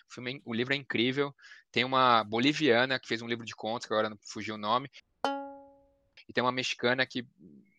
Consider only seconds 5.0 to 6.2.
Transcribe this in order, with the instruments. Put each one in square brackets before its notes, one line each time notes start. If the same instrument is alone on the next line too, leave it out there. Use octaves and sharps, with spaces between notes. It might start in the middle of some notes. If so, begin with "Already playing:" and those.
[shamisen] C#4